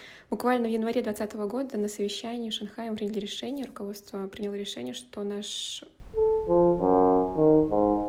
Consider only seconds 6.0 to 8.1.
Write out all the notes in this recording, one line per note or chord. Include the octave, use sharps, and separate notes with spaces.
A4
F3
F#2
D#3
G#2